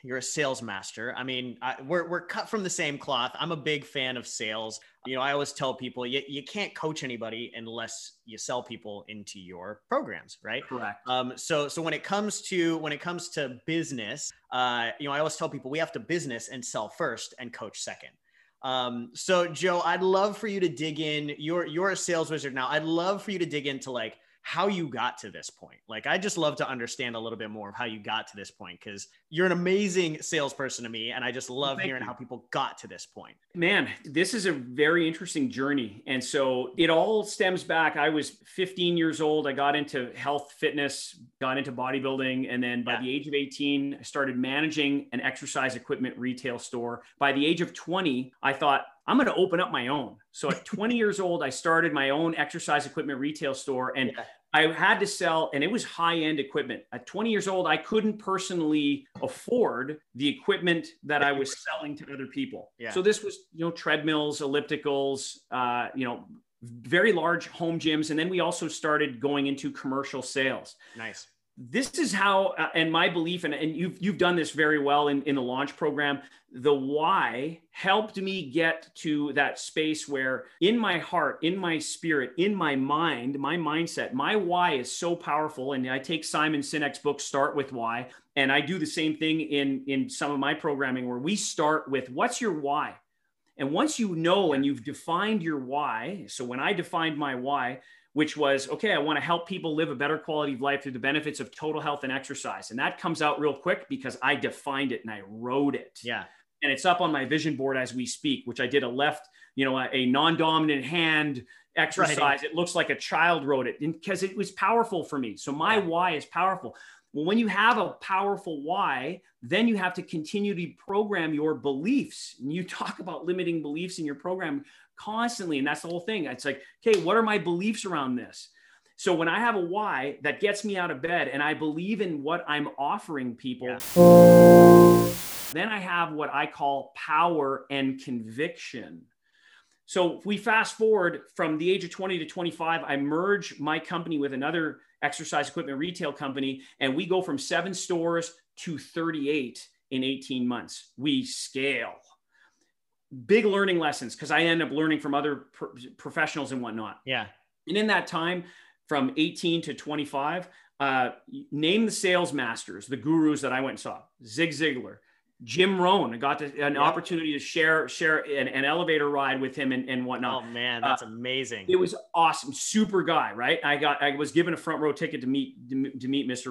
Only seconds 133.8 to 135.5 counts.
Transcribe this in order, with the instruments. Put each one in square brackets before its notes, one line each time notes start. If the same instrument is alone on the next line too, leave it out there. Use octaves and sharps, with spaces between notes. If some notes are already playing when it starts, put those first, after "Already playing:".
[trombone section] A#1 A#2 C5 [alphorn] F3